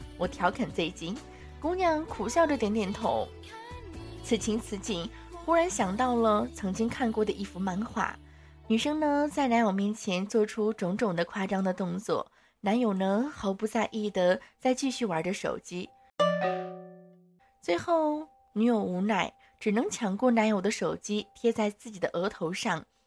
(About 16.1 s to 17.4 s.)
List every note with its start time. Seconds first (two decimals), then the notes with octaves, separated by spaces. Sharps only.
16.20 F3 D5 D#5
16.41 F#4 C#5 F#5